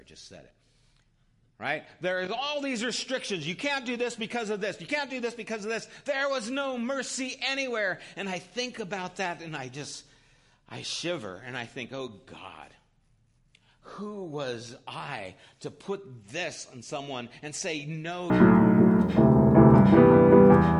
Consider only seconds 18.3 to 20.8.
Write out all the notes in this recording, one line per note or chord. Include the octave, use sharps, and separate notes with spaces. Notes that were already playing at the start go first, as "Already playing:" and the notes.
Already playing: B1
A2 F#3
B1
A2 F#3
E1
D2 C3 E3 A3
E1
D2 C3 E3 A3
G2
E3 G3 B3
G2
E3 G3 B3
E2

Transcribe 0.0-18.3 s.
just said it. Right? There's all these restrictions. You can't do this because of this. You can't do this because of this. There was no mercy anywhere. And I think about that and I just, I shiver and I think, oh God, who was I to put this on someone and say, no,